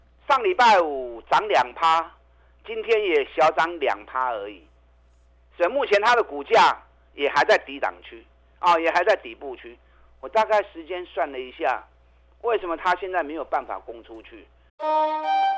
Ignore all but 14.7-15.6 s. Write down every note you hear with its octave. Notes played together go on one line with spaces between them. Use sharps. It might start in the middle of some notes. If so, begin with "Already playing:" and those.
D#4
G5